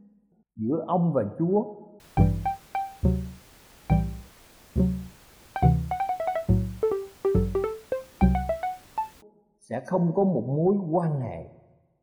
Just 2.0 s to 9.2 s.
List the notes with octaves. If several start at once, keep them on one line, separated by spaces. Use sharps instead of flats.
A1 G2 E3 G3 G5
G5
G5
D2 C3 F#3
B1 A2 E3 G3 G5
D2 C3 F#3
G5
D2 C3 E3 F#5
F#5
G5
F#5
E5
F#5
E5
B1 A2 F#3
A4
G4
G4
A1 G2 F#3 A4
G4
A4
C5
C2 C3 F#3 G5
F#5
E5
F#5
A5